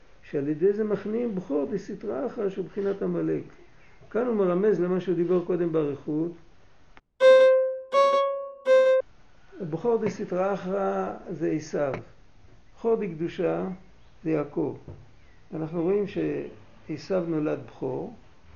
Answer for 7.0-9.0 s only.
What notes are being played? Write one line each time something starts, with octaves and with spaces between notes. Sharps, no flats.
C5
C#5
C5